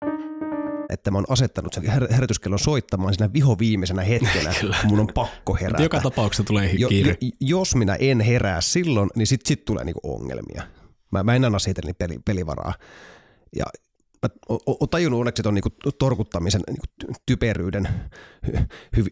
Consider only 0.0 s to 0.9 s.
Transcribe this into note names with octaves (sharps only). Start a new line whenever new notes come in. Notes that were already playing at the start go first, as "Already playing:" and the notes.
D4
D#4
D#4
D4
D4